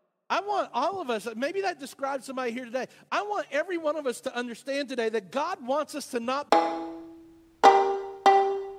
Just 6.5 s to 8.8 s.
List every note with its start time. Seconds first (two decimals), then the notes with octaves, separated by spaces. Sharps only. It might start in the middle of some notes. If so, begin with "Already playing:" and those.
6.52 E3
7.64 G4 A#4
8.26 G4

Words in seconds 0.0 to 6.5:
I want all of us, maybe that describes somebody here today. I want every one of us to understand today that God wants us to not